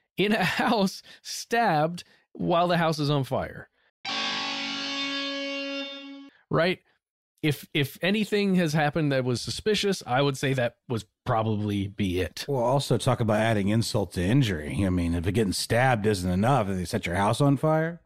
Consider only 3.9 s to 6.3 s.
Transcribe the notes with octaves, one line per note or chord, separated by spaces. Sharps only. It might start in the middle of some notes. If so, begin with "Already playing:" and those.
C#4 G5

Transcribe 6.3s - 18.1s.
right? If if anything has happened that was suspicious, I would say that was probably be it. Well, also talk about adding insult to injury. I mean, if getting stabbed isn't enough, and they set your house on fire.